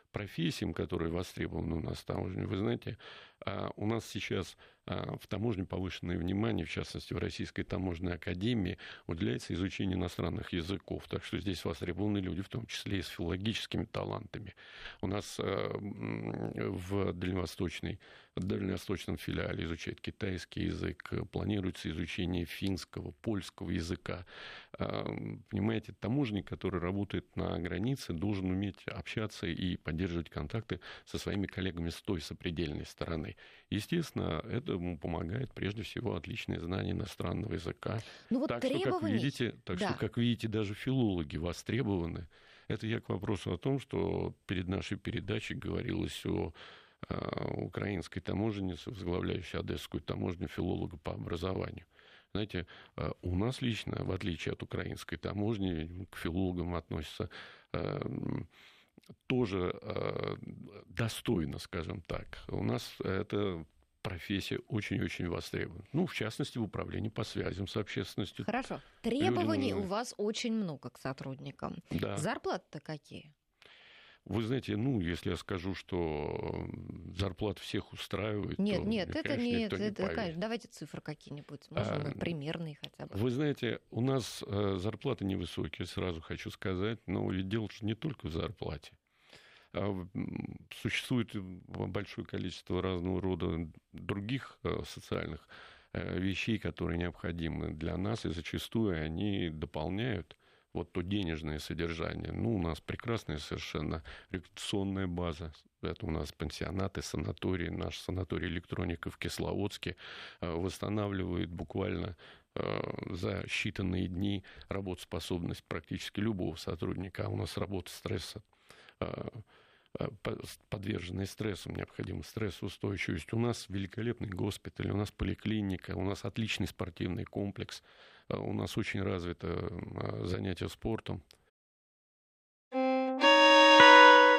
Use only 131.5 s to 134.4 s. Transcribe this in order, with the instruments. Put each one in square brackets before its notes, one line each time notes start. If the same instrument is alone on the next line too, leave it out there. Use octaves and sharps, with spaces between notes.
[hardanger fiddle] C4
D#4 C#5
[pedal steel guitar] B4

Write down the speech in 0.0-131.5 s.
профессиям, которые востребованы у нас в таможне, вы знаете, а, у нас сейчас а, в таможне повышенное внимание, в частности, в Российской таможенной академии, уделяется изучению иностранных языков. Так что здесь востребованы люди, в том числе и с филологическими талантами. У нас а, в дальневосточной, дальневосточном филиале изучают китайский язык, планируется изучение финского, польского языка. Понимаете, таможник, который работает на границе, должен уметь общаться и поддерживать контакты со своими коллегами с той сопредельной стороны. Естественно, это ему помогает прежде всего отличное знание иностранного языка. Ну, вот так требований... что, как видите, так да. что, как видите, даже филологи востребованы. Это я к вопросу о том, что перед нашей передачей говорилось о э, украинской таможеннице, возглавляющей Одесскую таможню, филолога по образованию. Знаете, э, у нас лично, в отличие от украинской таможни, к филологам относятся э, тоже достойно, скажем так. У нас это профессия очень-очень востребована. Ну, в частности, в управлении по связям с общественностью. Хорошо. Требований у вас очень много к сотрудникам. Да. Зарплаты-то какие? Вы знаете, ну, если я скажу, что зарплата всех устраивает, нет, то, нет, мне, это конечно, не, никто не это, поверит. давайте цифры какие-нибудь, может А, примерные хотя бы. Вы знаете, у нас э, зарплаты невысокие, сразу хочу сказать, но ведь дело не только в зарплате. А, существует большое количество разного рода других э, социальных э, вещей, которые необходимы для нас, и зачастую они дополняют вот то денежное содержание. Ну, у нас прекрасная совершенно рекреационная база. Это у нас пансионаты, санатории. Наш санаторий электроника в Кисловодске э, восстанавливает буквально за считанные дни работоспособность практически любого сотрудника. А у нас работа стресса подверженные стрессу, необходима стрессоустойчивость. У нас великолепный госпиталь, у нас поликлиника, у нас отличный спортивный комплекс, у нас очень развито занятие спортом.